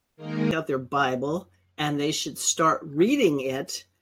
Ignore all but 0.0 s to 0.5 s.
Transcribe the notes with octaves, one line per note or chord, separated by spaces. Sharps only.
D#3 G#3 A#3 D#4 A#4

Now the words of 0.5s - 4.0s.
out their Bible and they should start reading it